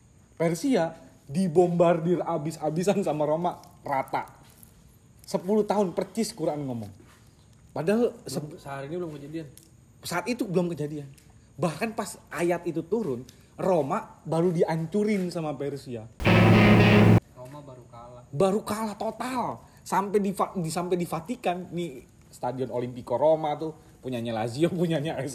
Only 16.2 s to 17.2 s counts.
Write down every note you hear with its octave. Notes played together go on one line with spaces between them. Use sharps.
A2 F3 F#3
G#3
G#3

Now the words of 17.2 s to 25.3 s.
Roma baru kalah Baru kalah total. Sampai di, di sampai di Vatikan nih Stadion Olimpico Roma tuh punyanya Lazio, punyanya AS